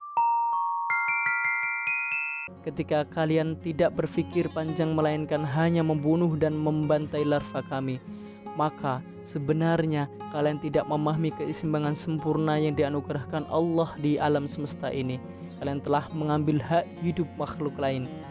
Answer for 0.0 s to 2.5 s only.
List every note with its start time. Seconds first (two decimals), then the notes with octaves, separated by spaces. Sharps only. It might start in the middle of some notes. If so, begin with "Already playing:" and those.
Already playing: D6
0.17 A#5
0.53 C#6
0.90 F6 C7
1.08 D7
1.26 F6 B6
1.45 C7
1.63 F6 D7
1.87 D#7
1.99 F6
2.12 E7